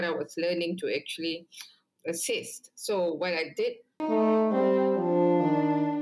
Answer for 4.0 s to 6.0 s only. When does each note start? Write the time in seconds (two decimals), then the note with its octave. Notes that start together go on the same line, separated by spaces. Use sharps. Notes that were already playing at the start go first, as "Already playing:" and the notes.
Already playing: D#4
4.09 A3
4.52 G3 C4
4.97 F3 D4
5.41 D#3